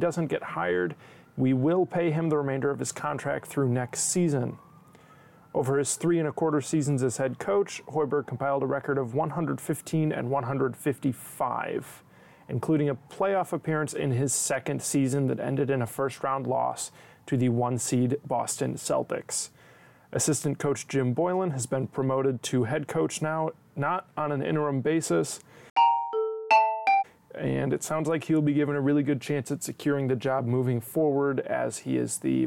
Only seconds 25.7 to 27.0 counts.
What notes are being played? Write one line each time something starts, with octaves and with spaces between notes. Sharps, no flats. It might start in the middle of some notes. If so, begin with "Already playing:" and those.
G5 A#5
A4
E5 A5
G5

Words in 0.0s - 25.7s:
doesn't get hired, we will pay him the remainder of his contract through next season. Over his three and a quarter seasons as head coach, Hoiberg compiled a record of 115 and 155, including a playoff appearance in his second season that ended in a first round loss to the one seed Boston Celtics. Assistant coach Jim Boylen has been promoted to head coach now, not on an interim basis,